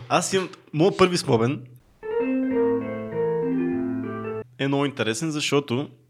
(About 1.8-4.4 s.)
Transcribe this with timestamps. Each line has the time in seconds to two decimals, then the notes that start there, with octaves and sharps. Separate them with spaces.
2.03 A4
2.11 A#4
2.20 C4 C5
2.43 C5
2.50 A2 A#4
2.81 A3 C5
3.12 E3 A#4
3.42 C4
3.52 G4
3.58 F4
3.72 A2
4.04 A3 G4
4.24 A4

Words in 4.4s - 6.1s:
е много интересен, защото